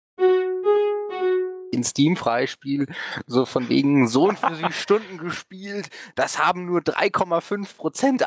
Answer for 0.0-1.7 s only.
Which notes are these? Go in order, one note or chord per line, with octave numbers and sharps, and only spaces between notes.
F#4
G#4
F#4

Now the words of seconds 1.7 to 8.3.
in Steam freispiele, so von wegen so und so viele Stunden gespielt. Das haben nur 3,5 Prozent